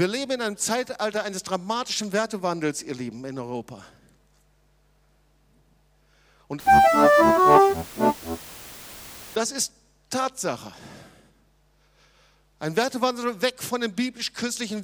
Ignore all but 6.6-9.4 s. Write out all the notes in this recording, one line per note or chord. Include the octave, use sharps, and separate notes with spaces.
D2 G5
E5
D3 A3 D4
D5
D2 E4
F#4
D3 A3 D4
G4
E2
B2 A3 D4
E2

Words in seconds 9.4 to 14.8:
das ist Tatsache. Ein Wertewandel weg von den biblisch-christlichen